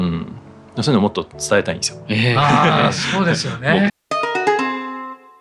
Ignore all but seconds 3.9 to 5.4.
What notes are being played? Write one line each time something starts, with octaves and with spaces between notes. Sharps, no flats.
D#5
A#4
F#4
G#4
C4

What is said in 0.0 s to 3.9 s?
うん、そういうのもっと伝えたいんですよ。えー、あそうですよね。